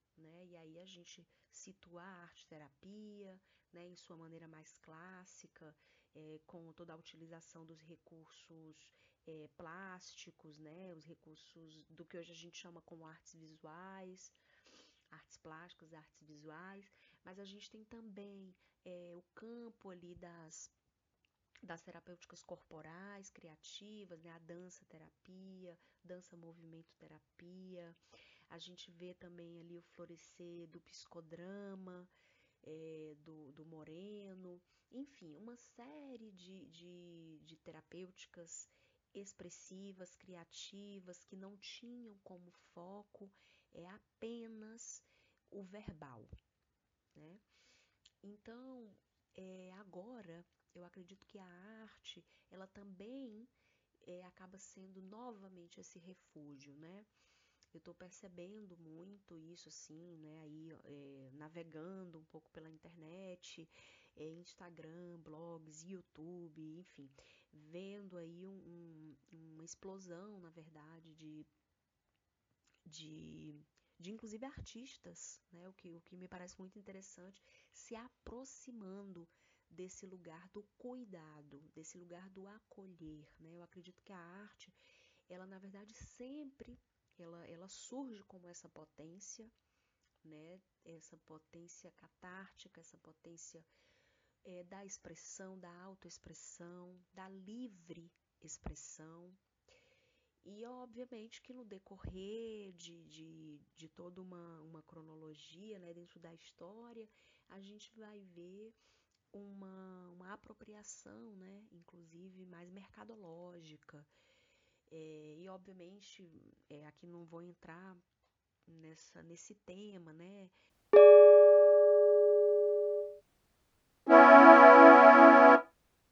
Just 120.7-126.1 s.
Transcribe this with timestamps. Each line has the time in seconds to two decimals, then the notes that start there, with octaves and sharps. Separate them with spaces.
120.93 G#4 D5
124.07 B3 C#4 E4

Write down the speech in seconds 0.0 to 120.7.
né? E aí a gente situa a arte terapia, né, em sua maneira mais clássica, é, com toda a utilização dos recursos é, plásticos, né, os recursos do que hoje a gente chama como artes visuais, artes plásticas, artes visuais, mas a gente tem também é, o campo ali das das terapêuticas corporais, criativas, né? a dança terapia, dança movimento terapia. A gente vê também ali o florescer do psicodrama, é, do, do Moreno, enfim, uma série de, de, de terapêuticas expressivas, criativas, que não tinham como foco é apenas o verbal, né? Então, é, agora eu acredito que a arte ela também é, acaba sendo novamente esse refúgio, né? Eu estou percebendo muito isso, assim, né? Aí é, navegando um pouco pela internet, é, Instagram, blogs, YouTube, enfim, vendo aí um, um, uma explosão, na verdade, de, de de inclusive artistas, né, o, que, o que me parece muito interessante, se aproximando desse lugar do cuidado, desse lugar do acolher, né? Eu acredito que a arte, ela na verdade sempre ela, ela surge como essa potência, né? Essa potência catártica, essa potência é, da expressão, da autoexpressão, da livre expressão. E obviamente que no decorrer de, de, de toda uma, uma cronologia né, dentro da história, a gente vai ver uma, uma apropriação, né, inclusive mais mercadológica. É, e obviamente é, aqui não vou entrar nessa, nesse tema né,